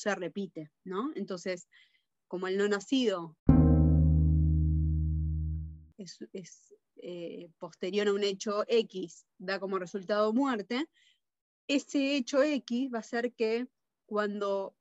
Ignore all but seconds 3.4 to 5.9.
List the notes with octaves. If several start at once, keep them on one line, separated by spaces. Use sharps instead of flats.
D#2 D#3 B3 C4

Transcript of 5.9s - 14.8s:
es, eh, posterior a un hecho X, da como resultado muerte, ese hecho X va a ser que cuando